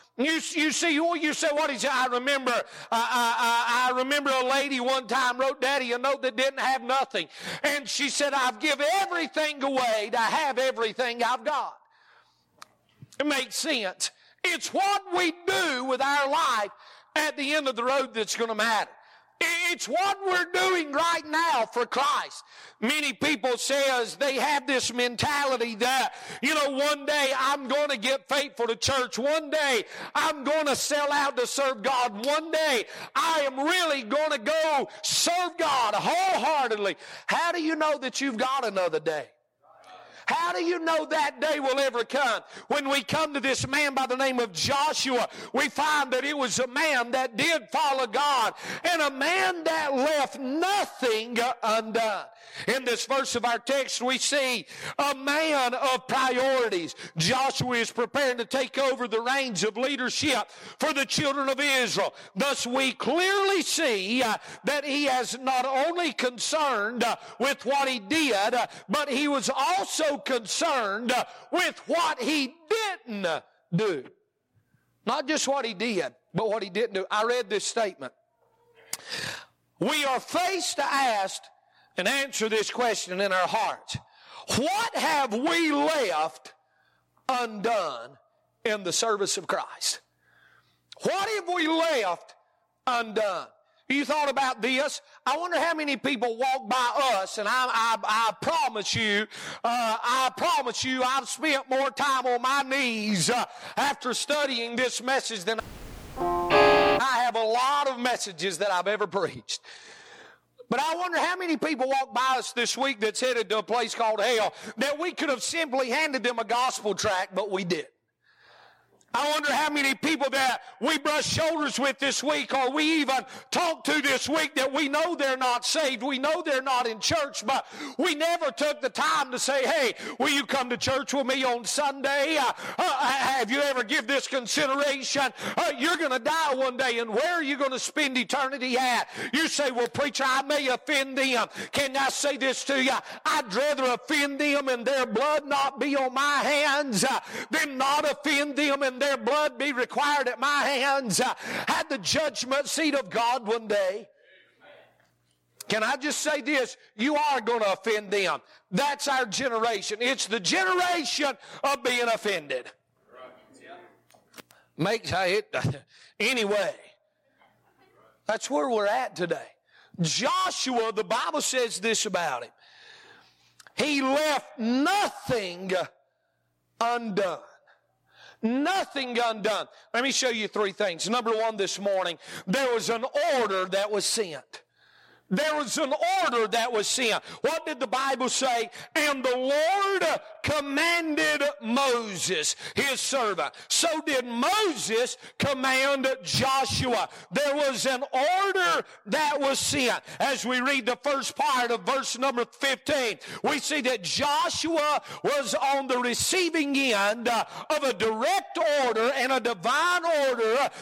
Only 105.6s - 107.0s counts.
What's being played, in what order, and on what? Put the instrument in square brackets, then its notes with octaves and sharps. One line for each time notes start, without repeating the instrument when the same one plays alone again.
[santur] F3 C4
[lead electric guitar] C#3 G4 [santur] F3 D4 E4 [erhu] G#4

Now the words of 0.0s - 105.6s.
You, you see, you say what is, I remember, uh, I, I, I remember a lady one time wrote daddy a note that didn't have nothing. And she said, I've given everything away to have everything I've got. It makes sense. It's what we do with our life at the end of the road that's going to matter. It's what we're doing right now for Christ. Many people says they have this mentality that, you know, one day I'm going to get faithful to church. One day I'm going to sell out to serve God. One day I am really going to go serve God wholeheartedly. How do you know that you've got another day? How do you know that day will ever come? When we come to this man by the name of Joshua, we find that it was a man that did follow God and a man that left nothing undone. In this verse of our text, we see a man of priorities. Joshua is preparing to take over the reins of leadership for the children of Israel. Thus we clearly see uh, that he has not only concerned uh, with what he did, uh, but he was also concerned with what he didn't do. Not just what he did, but what he didn't do. I read this statement. We are faced to ask and answer this question in our hearts. What have we left undone in the service of Christ? What have we left undone? You thought about this? I wonder how many people walk by us, and I, I, I promise you, uh, I promise you, I've spent more time on my knees uh, after studying this message than